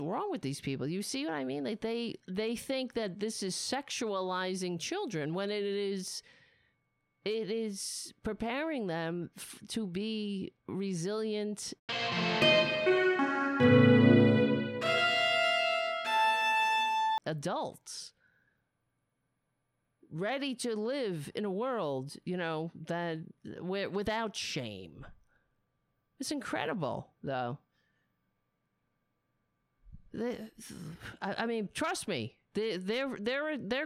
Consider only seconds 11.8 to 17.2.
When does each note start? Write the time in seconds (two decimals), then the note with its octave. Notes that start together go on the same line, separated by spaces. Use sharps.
11.90 A#3 C5
12.12 F3 A3
12.42 C5 D#5
12.86 F#4
13.19 C#4
13.60 A2 C#3 B3 B4
14.00 C#2
14.81 E5 F5
16.05 A5